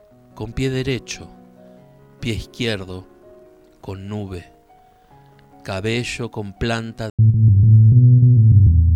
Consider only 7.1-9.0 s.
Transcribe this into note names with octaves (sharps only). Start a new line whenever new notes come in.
A2
A2
G2
A2
B2
B2
A2
G2
E2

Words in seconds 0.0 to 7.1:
con pie derecho, pie izquierdo con nube, cabello con planta